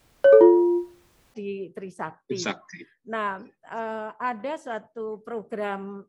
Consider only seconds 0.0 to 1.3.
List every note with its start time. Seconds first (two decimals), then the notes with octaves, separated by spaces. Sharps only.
0.24 C#5
0.33 A4
0.41 F4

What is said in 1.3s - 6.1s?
di Trisakti. Trisakti. Nah, eh, ada suatu program